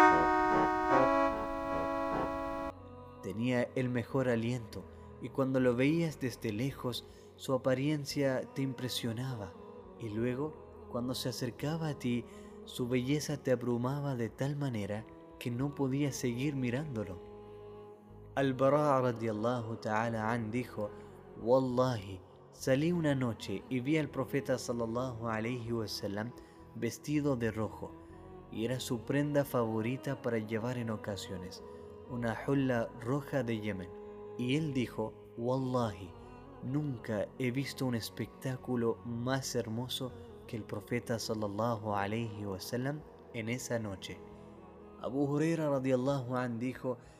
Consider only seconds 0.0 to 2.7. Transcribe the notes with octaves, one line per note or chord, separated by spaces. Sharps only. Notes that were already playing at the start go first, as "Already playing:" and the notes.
Already playing: D#4 F#4
E2
D#3 F#3 A3
C3 C#4 E4
F#3 A3
E2
C3 D#3 F#3 A3